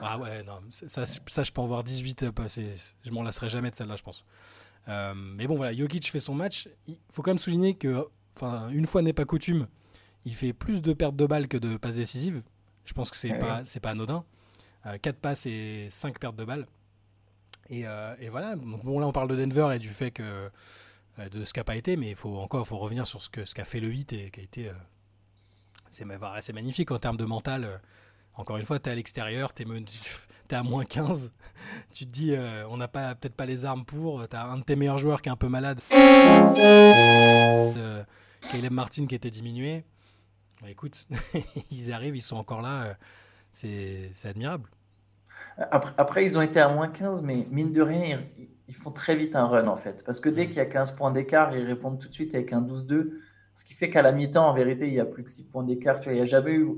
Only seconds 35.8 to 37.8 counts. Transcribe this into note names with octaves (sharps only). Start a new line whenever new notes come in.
C4 C#4
F3 G#3
G#3 G#5
A#2